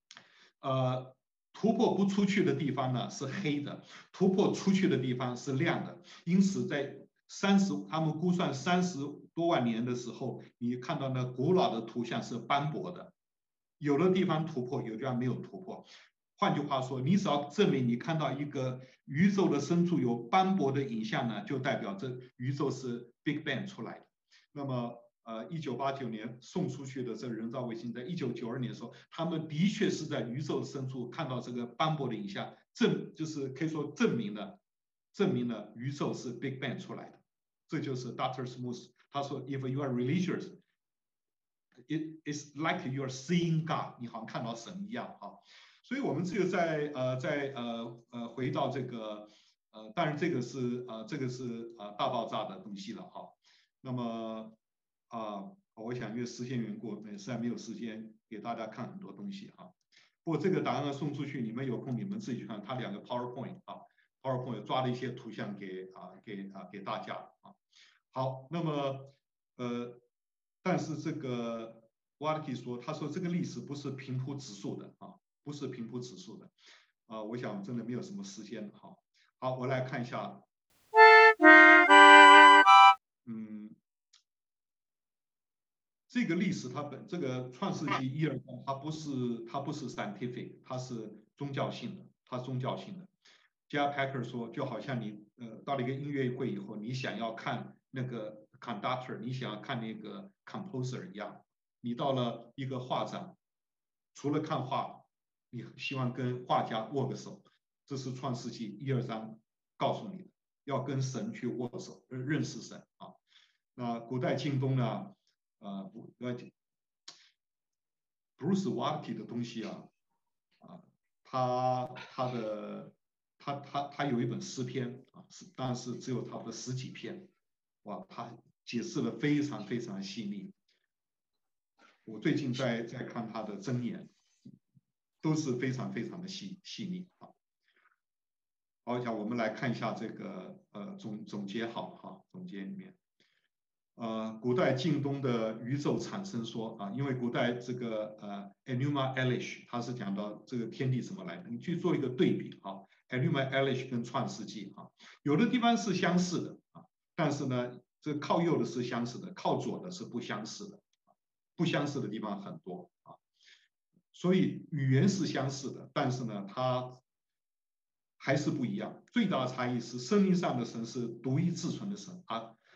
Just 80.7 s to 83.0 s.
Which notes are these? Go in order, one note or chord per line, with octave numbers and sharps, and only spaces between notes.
A4 F5 A5
D#4 F4 F5
D4 G4 B5 G6
G5 B5 D6 E6